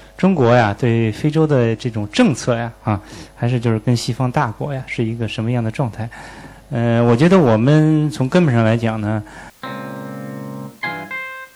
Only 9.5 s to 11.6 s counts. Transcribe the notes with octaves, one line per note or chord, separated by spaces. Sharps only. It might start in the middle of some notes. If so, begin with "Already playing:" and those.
C#2 A#2 C4
G2 E3 C#4 F4 G#5 C6
C5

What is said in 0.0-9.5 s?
中国呀，对非洲的这种政策呀，啊，还是就是跟西方大国呀是一个什么样的状态？呃，我觉得我们从根本上来讲呢，